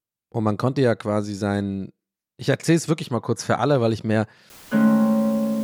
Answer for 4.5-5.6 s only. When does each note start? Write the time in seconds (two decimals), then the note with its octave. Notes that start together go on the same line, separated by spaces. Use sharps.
4.71 D#3 G#3 A3 C#4 C5 F#6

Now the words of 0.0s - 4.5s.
Und man konnte ja quasi sein ich erzähle es wirklich mal kurz für alle, weil ich mehr,